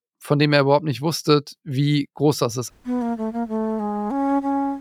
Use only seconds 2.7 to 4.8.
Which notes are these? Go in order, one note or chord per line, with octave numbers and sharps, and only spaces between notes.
B3
A#3
A3
A#3
A3
G#3
C#4
C#4